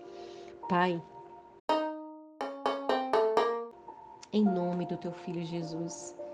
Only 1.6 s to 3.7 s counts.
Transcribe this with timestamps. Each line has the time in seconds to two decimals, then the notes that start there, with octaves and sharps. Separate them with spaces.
1.69 D#4
2.41 C#4
2.66 C#4
2.89 C4
3.13 A3
3.37 A#3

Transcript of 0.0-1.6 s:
Pai,